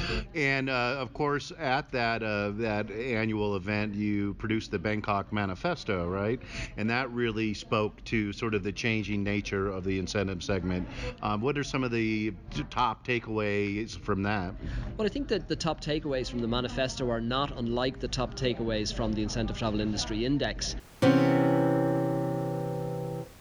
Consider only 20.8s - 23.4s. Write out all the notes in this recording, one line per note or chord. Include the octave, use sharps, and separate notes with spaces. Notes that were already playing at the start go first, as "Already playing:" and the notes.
C3 E3 B3 C#4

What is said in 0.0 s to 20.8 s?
And uh, of course, at that uh, that annual event, you produced the Bangkok Manifesto, right? And that really spoke to sort of the changing nature of the incentive segment. Um, what are some of the top takeaways from that? Well, I think that the top takeaways from the manifesto are not unlike the top takeaways from the Incentive Travel Industry Index.